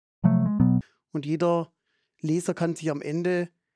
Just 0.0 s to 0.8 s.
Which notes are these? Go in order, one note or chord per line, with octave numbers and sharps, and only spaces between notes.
C3 F3 F#3 A3
G#3
B2 F#3 B3